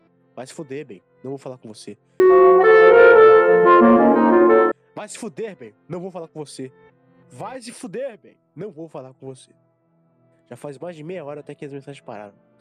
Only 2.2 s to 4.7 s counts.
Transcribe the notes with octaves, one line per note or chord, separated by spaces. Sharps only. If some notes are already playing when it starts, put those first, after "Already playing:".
Already playing: F#4
F3
F3
F#4
F3 A4
F3
A#4
F3
A#2 A4
F3
F3
F2 F4
F#3 A#3
D#3 C#4
F2 D#4
F#3 F4
F#3 A4